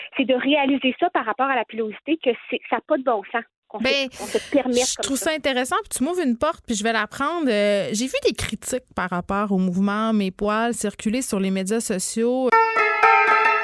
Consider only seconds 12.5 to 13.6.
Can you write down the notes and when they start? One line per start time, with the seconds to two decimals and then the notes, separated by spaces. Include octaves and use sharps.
12.52 A4
12.76 G#4 E5
13.03 G#4 A4 G5
13.27 G#4 E5
13.45 A5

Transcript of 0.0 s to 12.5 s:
c'est de réaliser ça par rapport à la pilosité que ça n'a pas de bon sens ben, je trouve ça, intéressant. Puis tu m'ouvres une porte, puis je vais la prendre. Euh, j'ai vu des critiques par rapport au mouvement Mes poils circuler sur les médias sociaux.